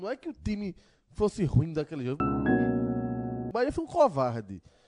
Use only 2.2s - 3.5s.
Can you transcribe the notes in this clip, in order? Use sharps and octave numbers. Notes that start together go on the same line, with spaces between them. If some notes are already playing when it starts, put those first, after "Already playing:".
Already playing: C#2 B2 G#3 E6
B2 F#3 A#3 C#4 G#6